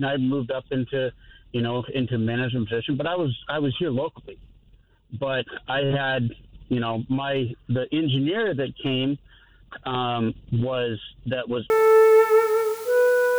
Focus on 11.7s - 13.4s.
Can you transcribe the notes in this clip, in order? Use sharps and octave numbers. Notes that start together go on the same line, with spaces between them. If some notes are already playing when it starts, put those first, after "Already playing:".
Already playing: A4
B4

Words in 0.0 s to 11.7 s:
and I moved up into, you know, into management position. But I was I was here locally, but I had you know, my the engineer that came um, was that was